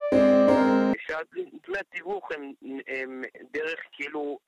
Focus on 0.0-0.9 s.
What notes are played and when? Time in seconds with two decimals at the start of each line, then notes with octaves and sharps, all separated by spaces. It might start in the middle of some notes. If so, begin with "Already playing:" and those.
Already playing: D5
0.12 G#3 C4
0.48 G#3 C4 A#4